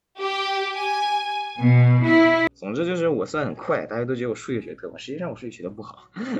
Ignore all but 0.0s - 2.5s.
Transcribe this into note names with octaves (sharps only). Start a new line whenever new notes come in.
G4
G#5
B2
E4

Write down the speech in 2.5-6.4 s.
总之就是我算很快，大家都觉得我数学学得特快，实际上我数学学的不好。